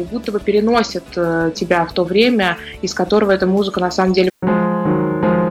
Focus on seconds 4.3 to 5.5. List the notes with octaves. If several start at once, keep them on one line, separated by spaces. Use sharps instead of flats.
F#3
F3 G#3
D#3 F#3
F3 G#3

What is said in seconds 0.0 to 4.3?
будто бы переносит э, тебя в то время, из которого эта музыка на самом деле